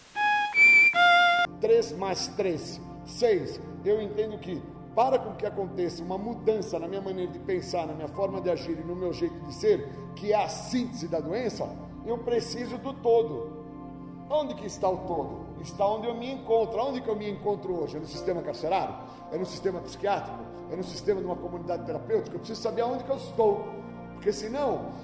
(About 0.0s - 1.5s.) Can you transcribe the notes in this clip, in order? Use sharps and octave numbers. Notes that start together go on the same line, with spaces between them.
G#5
D7
F5